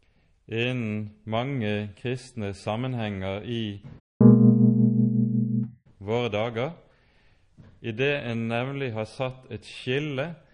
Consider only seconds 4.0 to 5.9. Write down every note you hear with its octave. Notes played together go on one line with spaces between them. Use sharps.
B2 G#3 A#3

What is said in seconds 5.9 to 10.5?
våre dager, i det en nemlig har satt et skille